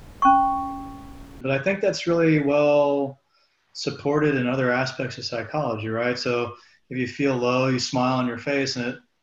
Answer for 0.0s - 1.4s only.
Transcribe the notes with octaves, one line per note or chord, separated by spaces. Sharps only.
C#4 C#6